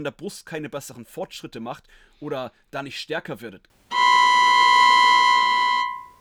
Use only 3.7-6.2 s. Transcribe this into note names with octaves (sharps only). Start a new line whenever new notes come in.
B5 C6